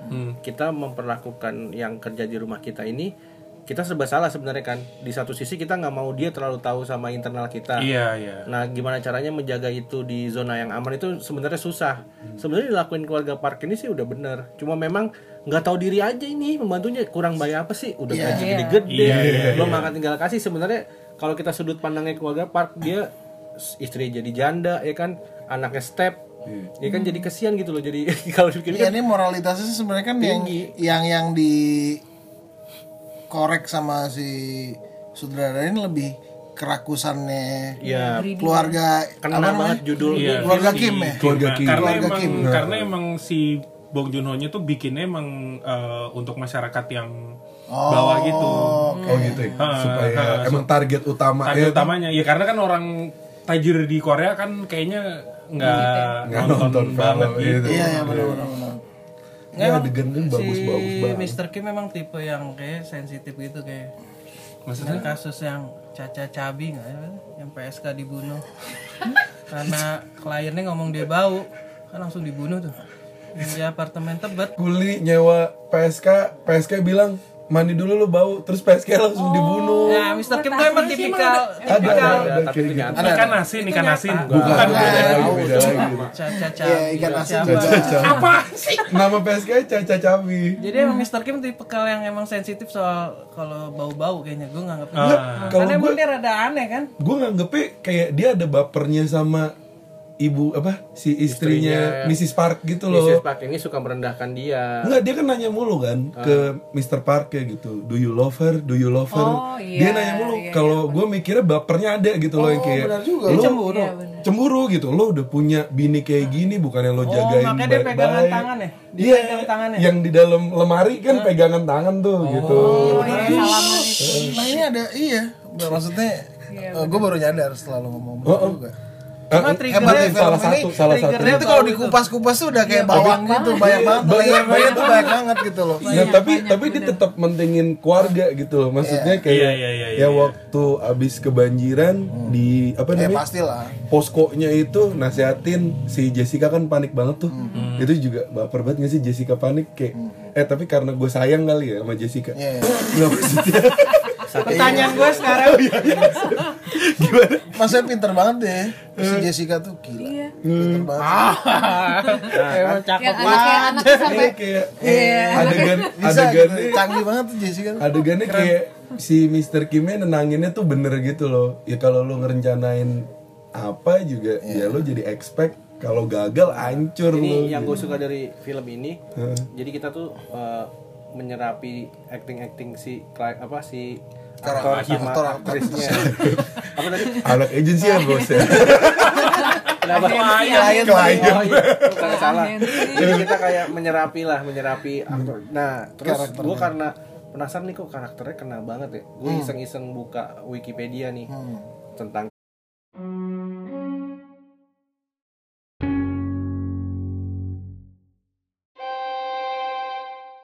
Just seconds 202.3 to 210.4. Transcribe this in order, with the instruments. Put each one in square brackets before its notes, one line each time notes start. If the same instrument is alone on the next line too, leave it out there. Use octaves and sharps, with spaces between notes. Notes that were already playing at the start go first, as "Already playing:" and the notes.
[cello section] F#3
C#4
[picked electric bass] F#1 C#4
[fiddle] C5 G5